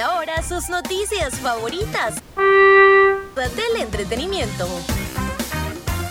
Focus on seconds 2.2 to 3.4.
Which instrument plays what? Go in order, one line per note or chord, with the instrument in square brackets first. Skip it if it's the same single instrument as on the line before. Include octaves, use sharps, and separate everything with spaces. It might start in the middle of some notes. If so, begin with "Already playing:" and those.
[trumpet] G4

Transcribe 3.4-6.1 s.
del entretenimiento.